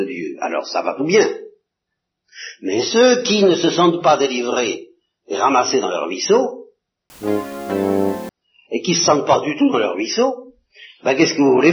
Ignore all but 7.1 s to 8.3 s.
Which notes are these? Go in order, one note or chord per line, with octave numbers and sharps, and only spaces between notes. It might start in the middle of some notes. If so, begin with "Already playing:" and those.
G#2 G#3 C#4 F4
G2 F#3 A3 C4 E4 A4